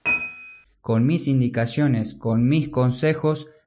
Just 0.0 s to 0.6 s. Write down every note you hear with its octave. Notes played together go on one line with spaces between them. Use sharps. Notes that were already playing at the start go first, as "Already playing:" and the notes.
D#7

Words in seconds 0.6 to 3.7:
con mis indicaciones, con mis consejos,